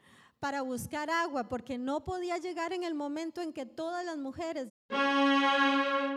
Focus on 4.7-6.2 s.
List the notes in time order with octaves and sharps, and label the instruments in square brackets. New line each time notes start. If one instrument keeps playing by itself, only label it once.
[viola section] C#4 C#5